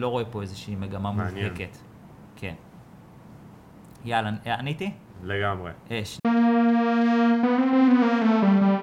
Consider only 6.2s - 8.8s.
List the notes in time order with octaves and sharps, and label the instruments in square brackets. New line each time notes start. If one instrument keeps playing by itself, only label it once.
[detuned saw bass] A#3
B3
C4
C4
B3
A#3
A3
G3
G3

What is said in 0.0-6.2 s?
לא רואה פה איזושהי מגמה. מובהקת. כן. יאללה, אה, עניתי? לגמרי. אש,